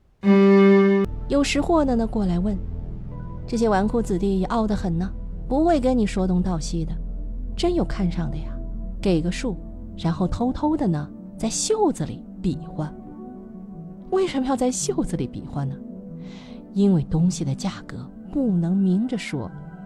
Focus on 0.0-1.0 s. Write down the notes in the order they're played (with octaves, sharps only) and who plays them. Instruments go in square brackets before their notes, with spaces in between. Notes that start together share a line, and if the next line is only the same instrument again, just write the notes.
[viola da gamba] G3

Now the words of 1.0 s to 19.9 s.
有识货的呢过来问，这些纨绔子弟也傲得很呢，不会跟你说东道西的，真有看上的呀，给个数，然后偷偷的呢在袖子里比划。为什么要在袖子里比划呢？因为东西的价格不能明着说。